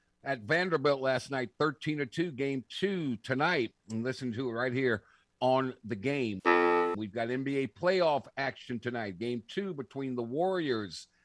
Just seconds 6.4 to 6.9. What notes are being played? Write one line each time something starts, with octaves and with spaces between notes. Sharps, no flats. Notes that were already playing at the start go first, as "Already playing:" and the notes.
F2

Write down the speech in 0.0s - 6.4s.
at Vanderbilt last night, 13 to 2, game two tonight. And listen to it right here on the game.